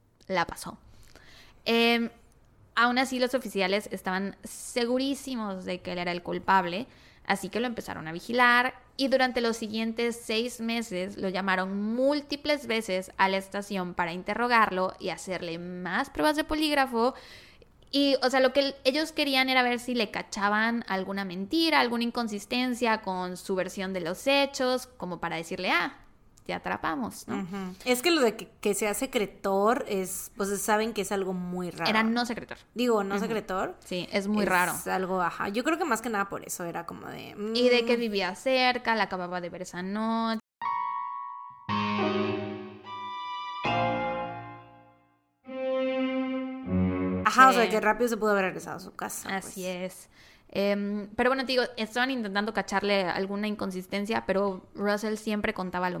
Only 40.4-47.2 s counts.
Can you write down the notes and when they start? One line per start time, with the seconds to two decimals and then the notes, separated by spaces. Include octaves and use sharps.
40.62 A#5 B5 C#6
41.69 G#2 A#5 C6 C#6
41.99 D#4 F#4 G4
42.84 B5 D6
43.65 A#1 C5 F5 G#5
45.48 C4
46.66 F#2